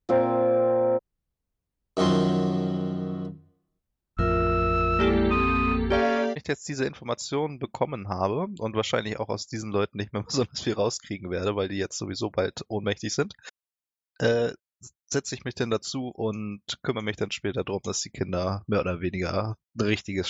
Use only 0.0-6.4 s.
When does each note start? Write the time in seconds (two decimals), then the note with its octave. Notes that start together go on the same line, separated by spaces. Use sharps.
0.09 A#2 C4 A#4
1.97 F#2 D#3 F3 F#3 C6
4.19 A1 F2 F4 A#4 E5 E6
4.99 G#3 A#3 E4 G4 A4 D5
5.31 C4 D#6
5.90 A#3 C#4 G4 A4 D5 F5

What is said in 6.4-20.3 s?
ich jetzt diese Informationen bekommen habe und wahrscheinlich auch aus diesen Leuten nicht mehr besonders viel rauskriegen werde, weil die jetzt sowieso bald ohnmächtig sind, äh, setze ich mich dann dazu und kümmere mich dann später darum, dass die Kinder mehr oder weniger ein richtiges